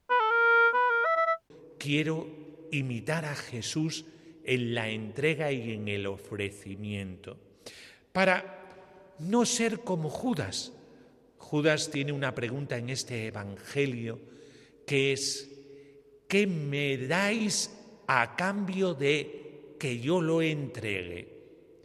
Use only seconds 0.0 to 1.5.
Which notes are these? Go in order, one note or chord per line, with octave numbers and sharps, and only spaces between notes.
B4
A4
A#4
B4
A#4
E5
E5
E5